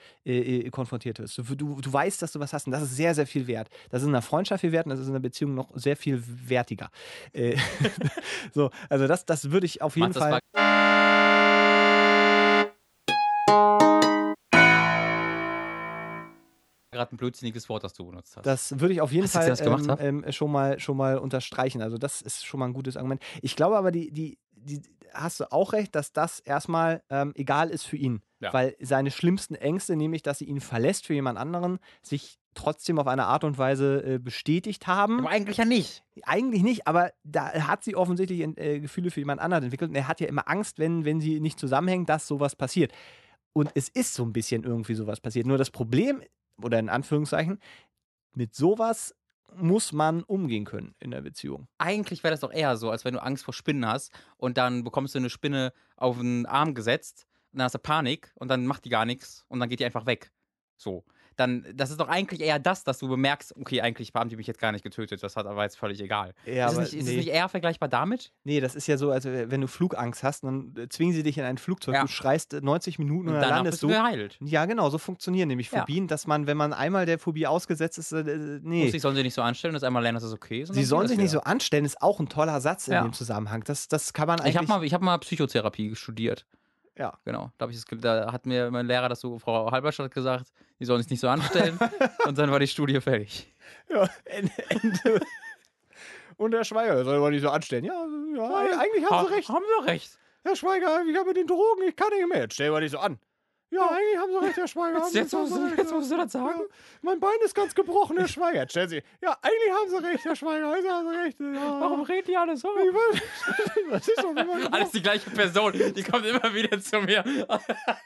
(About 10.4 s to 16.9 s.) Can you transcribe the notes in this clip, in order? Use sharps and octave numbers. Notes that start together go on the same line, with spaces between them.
G#3 D4 F5
G#5
G#3
D#4
B5
A1 B4 F#5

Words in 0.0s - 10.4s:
äh, äh, konfrontiert wirst. Du, du, du weißt, dass du was hast und das ist sehr, sehr viel wert. Das ist in einer Freundschaft viel wert und das ist in einer Beziehung noch sehr viel wertiger. Äh, so, also das, das würde ich auf jeden Mats, das war Fall.